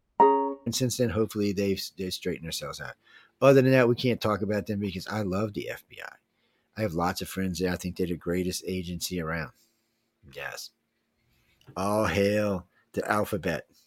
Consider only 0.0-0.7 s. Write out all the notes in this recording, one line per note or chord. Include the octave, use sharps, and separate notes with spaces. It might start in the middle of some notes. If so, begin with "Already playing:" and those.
C#4 G#4 A#5